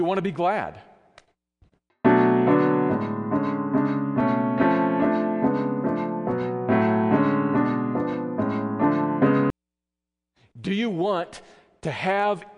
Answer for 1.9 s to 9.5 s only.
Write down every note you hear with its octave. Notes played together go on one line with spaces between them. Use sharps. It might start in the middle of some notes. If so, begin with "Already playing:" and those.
B2 F#3 A3 D4
D3 F#3 B3 D4
A2 G#3 D4
D3 G#3 C#4
C#3 G#3 D4
B2 A3 C#4
F3 A3 C#4
F3 A3 D4
C#3 G#3 B3 D4
F3 A3 D4
B2 F#3 B3
A2 F#3 A3
D3 G#3 C#4
B2 G#3 D4
F3 B3 D4
A2 G#3 C#4
D3 F3 A3 D4
C#3 G#3 B3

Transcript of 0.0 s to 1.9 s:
want to be glad?